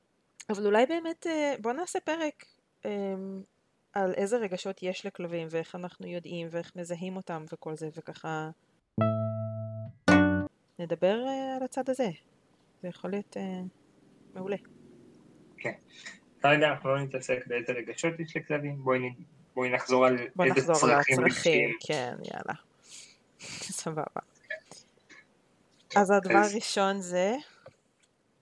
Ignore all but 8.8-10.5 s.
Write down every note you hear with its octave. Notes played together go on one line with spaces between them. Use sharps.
A2 E5
F#2 D4 F#4 F#6